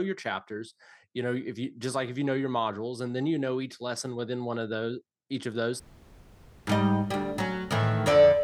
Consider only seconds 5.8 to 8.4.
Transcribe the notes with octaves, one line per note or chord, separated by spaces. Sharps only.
G#2 G3 D#5
D2 G3
F#3 C#4
A2 D#3 E3
F2 D3 D5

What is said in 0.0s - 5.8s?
your chapters you know if you just like if you know your modules and then you know each lesson within one of those each of those